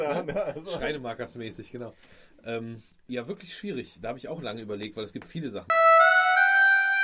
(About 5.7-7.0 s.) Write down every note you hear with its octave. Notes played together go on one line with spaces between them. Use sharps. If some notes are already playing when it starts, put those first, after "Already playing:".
Already playing: E5
F#5
G5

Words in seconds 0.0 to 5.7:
Ne? Also- Schreinemarkers-mäßig, genau. Ähm, ja, wirklich schwierig. Da habe ich auch lange überlegt, weil es gibt viele Sachen.